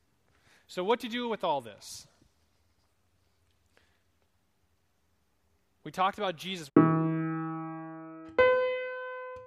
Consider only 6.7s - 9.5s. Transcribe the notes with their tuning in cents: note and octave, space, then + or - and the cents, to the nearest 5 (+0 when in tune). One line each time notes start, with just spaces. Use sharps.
E3 -40
B4 +45